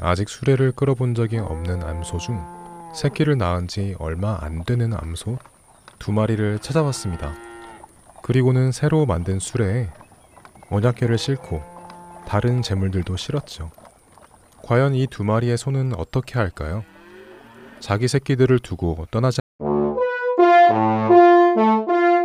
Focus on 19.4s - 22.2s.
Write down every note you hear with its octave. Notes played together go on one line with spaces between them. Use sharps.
D2
B4
F4
A2
F4
A3
F4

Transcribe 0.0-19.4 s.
아직 수레를 끌어본 적이 없는 암소 중 새끼를 낳은 지 얼마 안 되는 암소 두 마리를 찾아왔습니다. 그리고는 새로 만든 수레에 언약궤를 싣고 다른 재물들도 실었죠. 과연 이두 마리의 소는 어떻게 할까요? 자기 새끼들을 두고 떠나지